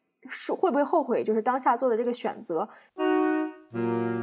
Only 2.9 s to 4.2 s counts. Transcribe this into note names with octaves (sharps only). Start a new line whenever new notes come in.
D#4 F#4
A#2 F#3 A#3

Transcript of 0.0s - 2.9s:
是会不会后悔，就是当下做的这个选择，